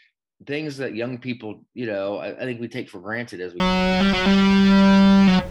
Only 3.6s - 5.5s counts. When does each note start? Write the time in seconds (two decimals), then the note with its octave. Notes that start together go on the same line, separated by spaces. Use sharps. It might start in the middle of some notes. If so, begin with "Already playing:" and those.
Already playing: F#3
4.01 G3
4.13 F#3
4.26 G3
5.28 F#3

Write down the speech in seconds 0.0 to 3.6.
things that young people, you know, I, I, think we take for granted as we